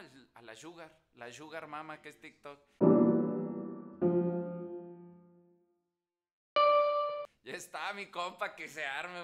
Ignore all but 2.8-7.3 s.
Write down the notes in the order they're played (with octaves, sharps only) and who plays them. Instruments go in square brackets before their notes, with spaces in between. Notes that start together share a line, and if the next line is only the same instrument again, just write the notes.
[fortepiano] A#2 E3 F#3 G3 B3 D4
F3
[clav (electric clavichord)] D5